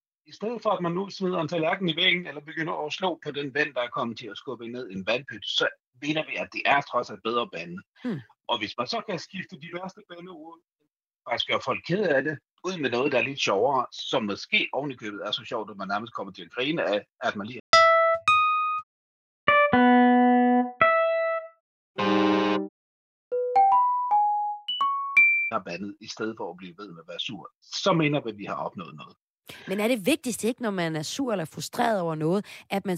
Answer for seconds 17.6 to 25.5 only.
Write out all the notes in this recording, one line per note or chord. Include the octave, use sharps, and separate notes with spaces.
E5
D#6
D5
B3
E5
G3 D#4 G#4 C5
B4
G5
B5
G#5
F#7
C#6
D7